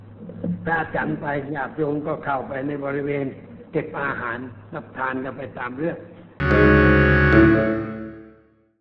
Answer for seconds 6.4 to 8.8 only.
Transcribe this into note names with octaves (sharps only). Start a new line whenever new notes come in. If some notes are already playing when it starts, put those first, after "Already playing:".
Already playing: D2 C#3 F#3
G#2
A2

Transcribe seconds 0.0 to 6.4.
พระฉันไปญาติโยมก็เข้าไปในบริเวณเก็บอาหารรับทานกันไปตามเรื่อง